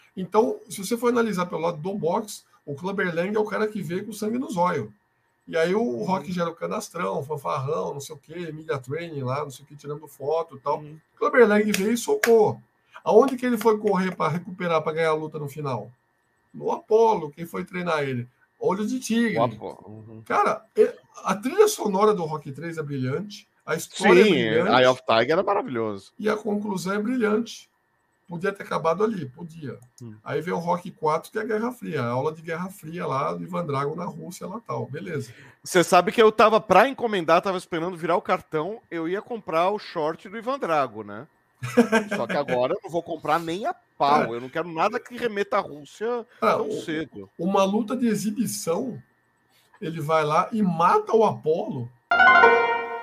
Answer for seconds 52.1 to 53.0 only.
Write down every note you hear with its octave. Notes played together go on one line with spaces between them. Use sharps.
F5
F#5
C6
F5
A#4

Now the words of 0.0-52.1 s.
Então, se você for analisar pelo lado do box, o Clubber Lang é o cara que veio com sangue nos olhos. E aí o Rock gera o canastrão, fanfarrão, não sei o que, media training lá, não sei o que, tirando foto e tal. Uhum. Veio e socou. Aonde que ele foi correr para recuperar, para ganhar a luta no final? No Apollo, quem foi treinar ele? Olho de Tigre. Uhum. Cara, a trilha sonora do Rock 3 é brilhante. A história Sim, é brilhante. Eye of Tiger é maravilhoso. E a conclusão é brilhante. Podia ter acabado ali, podia. Hum. Aí vem o Rock 4, que é a Guerra Fria, a aula de Guerra Fria lá do Ivan Drago na Rússia lá tal, beleza. Você sabe que eu tava para encomendar, tava esperando virar o cartão, eu ia comprar o short do Ivan Drago, né? Só que agora eu não vou comprar nem a pau, eu não quero nada que remeta à Rússia ah, tão cedo. Uma luta de exibição, ele vai lá e mata o Apolo